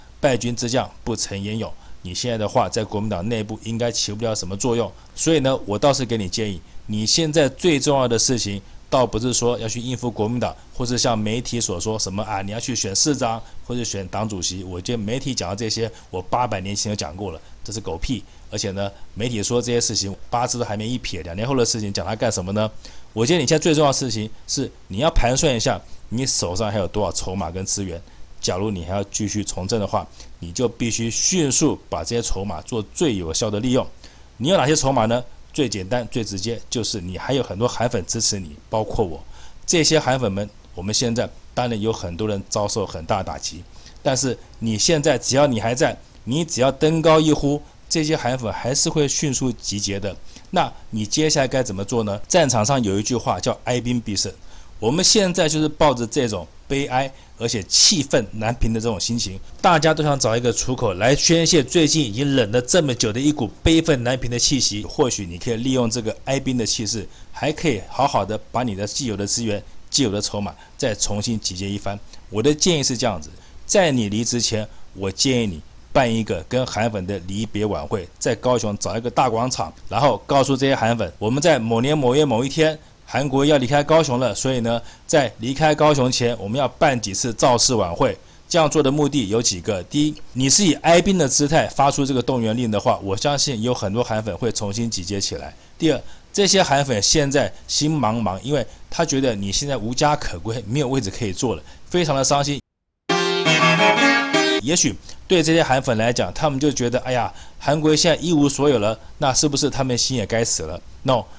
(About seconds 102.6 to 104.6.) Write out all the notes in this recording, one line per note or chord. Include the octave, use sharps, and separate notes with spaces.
F3 F4 G4
D#3 B3
B2 E3
G#2 F#3
A#3 C#4
D#4 G4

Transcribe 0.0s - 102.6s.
败军之将不成言勇，你现在的话在国民党内部应该起不了什么作用，所以呢，我倒是给你建议，你现在最重要的事情。倒不是说要去应付国民党，或是像媒体所说什么啊，你要去选市长或者选党主席。我觉得媒体讲的这些，我八百年前就讲过了，这是狗屁。而且呢，媒体说这些事情，八字都还没一撇，两年后的事情讲它干什么呢？我觉得你现在最重要的事情是你要盘算一下，你手上还有多少筹码跟资源。假如你还要继续从政的话，你就必须迅速把这些筹码做最有效的利用。你有哪些筹码呢？最简单、最直接，就是你还有很多韩粉支持你，包括我。这些韩粉们，我们现在当然有很多人遭受很大打击，但是你现在只要你还在，你只要登高一呼，这些韩粉还是会迅速集结的。那你接下来该怎么做呢？战场上有一句话叫“哀兵必胜”，我们现在就是抱着这种悲哀。而且气愤难平的这种心情，大家都想找一个出口来宣泄最近已经冷了这么久的一股悲愤难平的气息。或许你可以利用这个哀兵的气势，还可以好好的把你的既有的资源、既有的筹码再重新集结一番。我的建议是这样子：在你离职前，我建议你办一个跟韩粉的离别晚会，在高雄找一个大广场，然后告诉这些韩粉，我们在某年某月某一天。韩国要离开高雄了，所以呢，在离开高雄前，我们要办几次造势晚会。这样做的目的有几个：第一，你是以哀兵的姿态发出这个动员令的话，我相信有很多韩粉会重新集结起来；第二，这些韩粉现在心茫茫，因为他觉得你现在无家可归，没有位置可以坐了，非常的伤心。